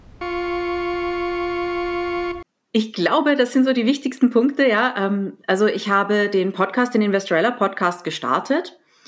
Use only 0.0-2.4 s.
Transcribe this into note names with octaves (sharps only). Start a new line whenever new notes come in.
F4 C#6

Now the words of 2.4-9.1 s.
ich glaube, das sind so die wichtigsten Punkte, ja. Ähm, also ich habe den Podcast, den Investorella Podcast gestartet.